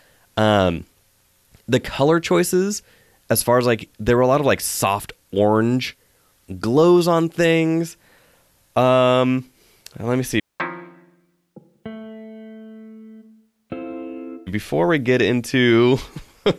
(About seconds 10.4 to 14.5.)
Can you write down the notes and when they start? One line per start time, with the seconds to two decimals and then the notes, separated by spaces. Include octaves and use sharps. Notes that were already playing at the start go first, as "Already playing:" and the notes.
10.60 D#3 F3 C4 C#4 D#4 E4
11.86 A3
13.72 C4 E4 F4 A4 C5